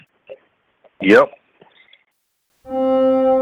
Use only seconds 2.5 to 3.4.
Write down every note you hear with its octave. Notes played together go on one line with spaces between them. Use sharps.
C4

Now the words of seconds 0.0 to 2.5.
Yep.